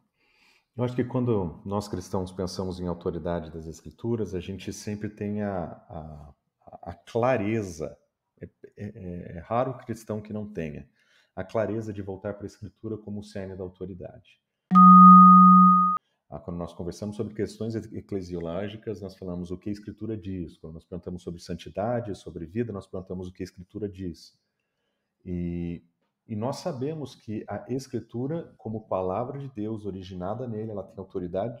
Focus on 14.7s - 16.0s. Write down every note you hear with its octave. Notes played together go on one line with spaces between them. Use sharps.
F#3 D#6